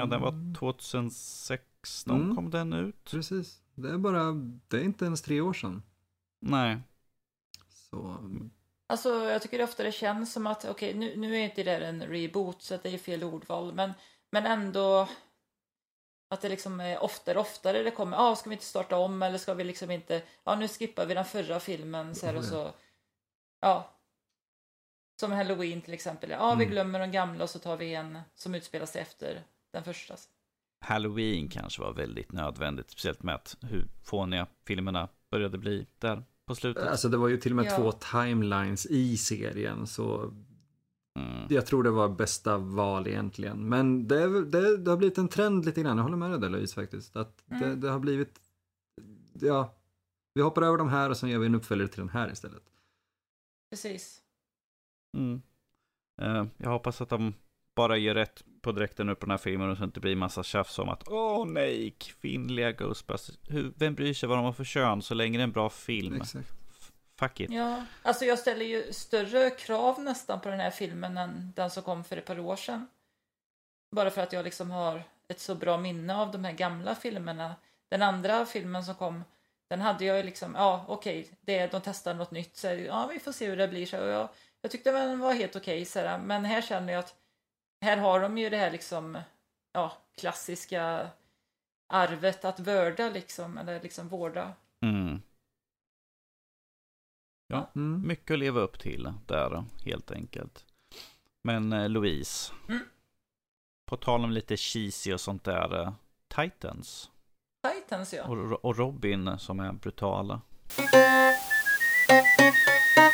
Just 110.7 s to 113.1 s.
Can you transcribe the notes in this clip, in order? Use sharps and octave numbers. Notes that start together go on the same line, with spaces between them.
C#4
G#6
C4 A6
A6
G#6
A#6
B6
C4 A#6
B6
C#4 A#6
A#6
C#4 A6
A#6
D#4